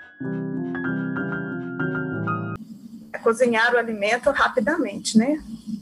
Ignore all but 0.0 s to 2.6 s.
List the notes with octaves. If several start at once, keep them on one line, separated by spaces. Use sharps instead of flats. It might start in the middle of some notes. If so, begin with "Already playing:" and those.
Already playing: F#6 G#6
C3 E3 G3
C3 F3
G#6
C3 E3 G3 F6 G6
C#3 E3 G3 F6 G6
F6 G6
C3 F3
C3 D#3 F#3 F6 G6
F6 G6
A2 E3 G3
D#6 F6